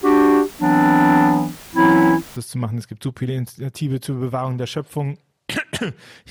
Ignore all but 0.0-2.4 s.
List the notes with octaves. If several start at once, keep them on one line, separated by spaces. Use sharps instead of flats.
D4 F#4 G4
E3 F#3 B3 C4 D4
E3 F#3 C4 C#4 E4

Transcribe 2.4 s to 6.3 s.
das zu machen. Es gibt so viele Initiative zur Bewahrung der Schöpfung. ich